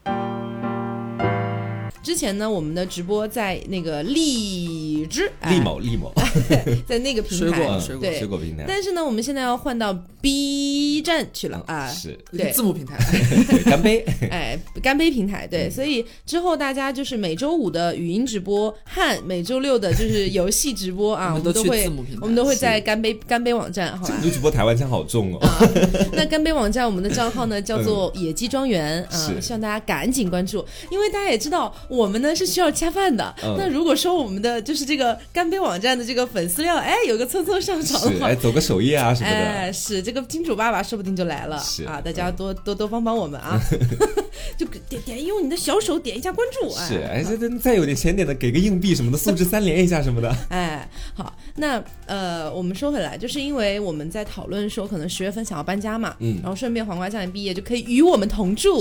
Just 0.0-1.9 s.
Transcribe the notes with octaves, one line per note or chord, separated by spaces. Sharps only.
A#2 G3 G5
A#2 G3
A2 E3 G3 F5